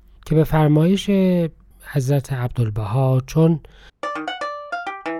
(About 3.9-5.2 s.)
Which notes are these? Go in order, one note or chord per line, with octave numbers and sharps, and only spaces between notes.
D5
D#3
F#5
D5
F5
G4
E3